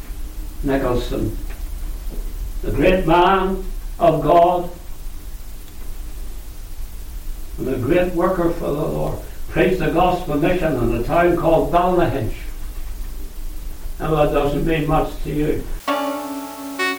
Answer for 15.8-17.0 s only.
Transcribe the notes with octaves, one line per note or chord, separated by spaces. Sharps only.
A3 C#4 D4 F5
F#4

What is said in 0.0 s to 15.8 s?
Nicholson, the great man of God and a great worker for the Lord, preached the gospel mission in a town called Ballynahinch. Now that doesn't mean much to you,